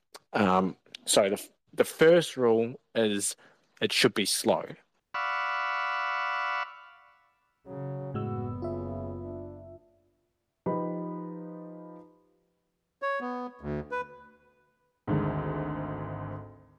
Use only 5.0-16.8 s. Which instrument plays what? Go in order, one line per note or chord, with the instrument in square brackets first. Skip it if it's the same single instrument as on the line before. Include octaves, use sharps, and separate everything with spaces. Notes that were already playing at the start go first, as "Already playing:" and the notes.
[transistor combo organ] D5 F5 F#5 B5 C#6 E6
[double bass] C#3 [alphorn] F#3
[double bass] F#1 B3 [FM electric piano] A2 G#3 E6 [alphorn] F#4
[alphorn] C#3 [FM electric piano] F4 E5
[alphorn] D4
[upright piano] F3 D#4 G4 B4 B5
[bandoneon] C#5
B3
D2
B4
[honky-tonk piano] G#1 D2 G#2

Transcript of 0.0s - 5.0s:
Um, so the the first rule is it should be slow,